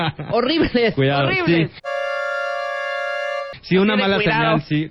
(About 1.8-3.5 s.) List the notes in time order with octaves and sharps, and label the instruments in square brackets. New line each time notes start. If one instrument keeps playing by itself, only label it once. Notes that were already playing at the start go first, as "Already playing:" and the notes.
[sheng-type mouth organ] C#5 D5 F5 F6